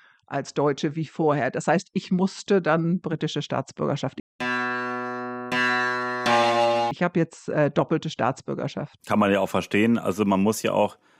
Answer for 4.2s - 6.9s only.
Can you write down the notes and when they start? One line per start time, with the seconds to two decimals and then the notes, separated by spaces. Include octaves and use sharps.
4.40 B2
5.52 B2
6.26 A#2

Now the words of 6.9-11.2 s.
Ich habe jetzt äh, doppelte Staatsbürgerschaft. Kann man ja auch verstehen. Also man muss ja auch